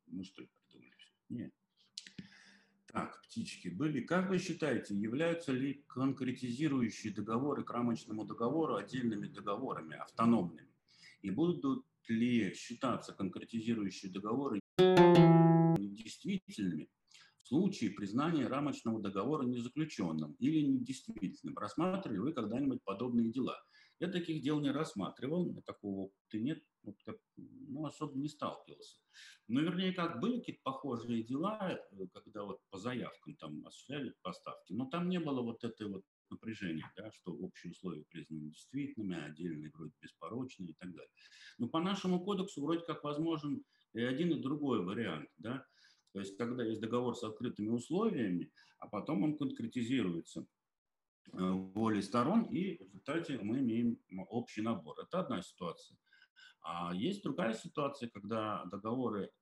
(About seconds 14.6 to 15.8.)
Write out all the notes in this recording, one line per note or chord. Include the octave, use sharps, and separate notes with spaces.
F#3
F3
E3